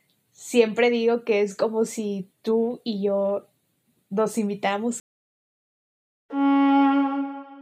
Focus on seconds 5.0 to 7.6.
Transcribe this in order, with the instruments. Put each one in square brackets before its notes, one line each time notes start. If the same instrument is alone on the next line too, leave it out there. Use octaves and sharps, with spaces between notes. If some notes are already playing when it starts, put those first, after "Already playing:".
[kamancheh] C#4